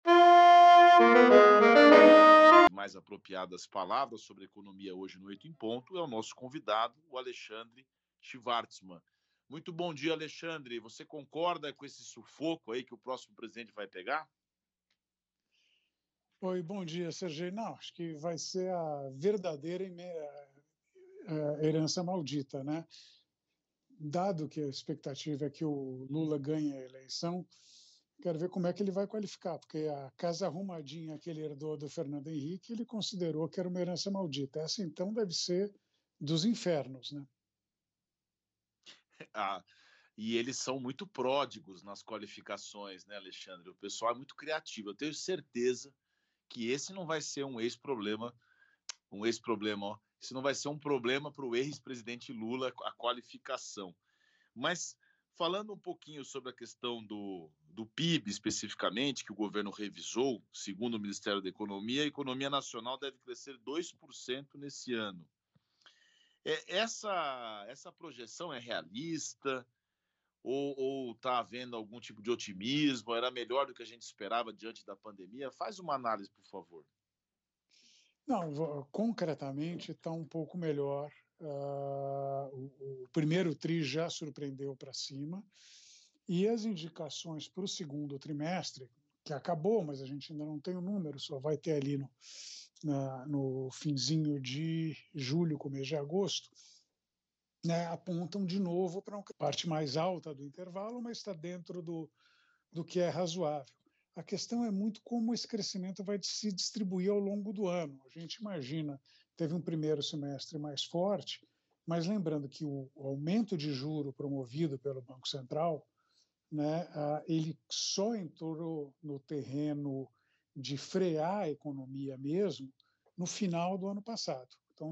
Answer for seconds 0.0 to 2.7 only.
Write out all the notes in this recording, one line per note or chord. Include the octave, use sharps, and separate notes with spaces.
F4
A#3
B3
G#3
A#3
D4
G#3 B3 D#4
F4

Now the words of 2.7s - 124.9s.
e mais apropriadas palavras sobre economia hoje no Oito em Ponto é o nosso convidado, o Alexandre Schwartzman. Muito bom dia, Alexandre. Você concorda com esse sufoco aí que o próximo presidente vai pegar? Oi, bom dia, Sergei. Não, acho que vai ser a verdadeira herança maldita, né? Dado que a expectativa é que o Lula ganhe a eleição, quero ver como é que ele vai qualificar, porque a casa arrumadinha que ele herdou do Fernando Henrique, ele considerou que era uma herança maldita. Essa, então, deve ser dos infernos, né? Ah, e eles são muito pródigos nas qualificações, né, Alexandre? O pessoal é muito criativo. Eu tenho certeza que esse não vai ser um ex-problema, um ex-problema, esse não vai ser um problema para o ex-presidente Lula, a qualificação. Mas falando um pouquinho sobre a questão do, do PIB especificamente, que o governo revisou, segundo o Ministério da Economia, a economia nacional deve crescer 2% nesse ano. É, essa, essa projeção é realista? Ou está havendo algum tipo de otimismo? Era melhor do que a gente esperava diante da pandemia? Faz uma análise, por favor. Não, concretamente está um pouco melhor. Uh, o, o, primeiro TRI já surpreendeu para cima e as indicações para o segundo trimestre, que acabou, mas a gente ainda não tem o número, só vai ter ali no, na, no finzinho de julho, começo de agosto, né, apontam de novo para uma parte mais alta do intervalo, mas está dentro do, do que é razoável. A questão é muito como esse crescimento vai se distribuir ao longo do ano. A gente imagina, teve um primeiro semestre mais forte, mas lembrando que o, aumento de juro promovido pelo Banco Central, né, ele só entrou no terreno de frear a economia mesmo no final do ano passado. Então,